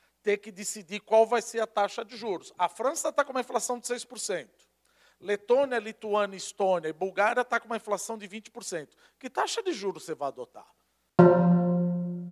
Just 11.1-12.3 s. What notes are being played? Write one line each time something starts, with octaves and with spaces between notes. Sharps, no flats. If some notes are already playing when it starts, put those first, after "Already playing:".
F3